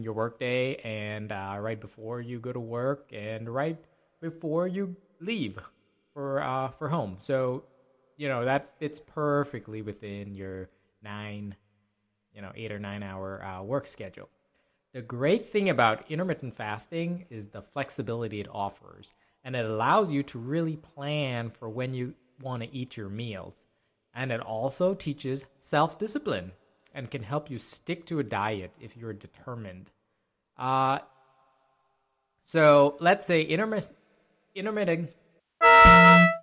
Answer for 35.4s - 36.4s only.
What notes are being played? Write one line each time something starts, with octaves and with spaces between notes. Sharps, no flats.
A#4 E5 A#5 E6
F3